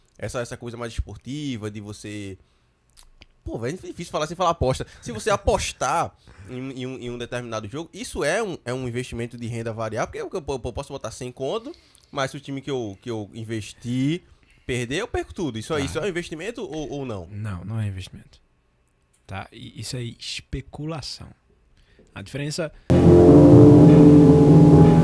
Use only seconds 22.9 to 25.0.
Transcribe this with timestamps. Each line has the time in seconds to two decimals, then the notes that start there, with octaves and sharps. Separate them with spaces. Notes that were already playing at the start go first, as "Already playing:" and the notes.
Already playing: F1 F2
23.04 F3
23.28 D3
23.51 F1
23.76 E2
24.00 D3
24.24 D3
24.48 E2
24.72 E2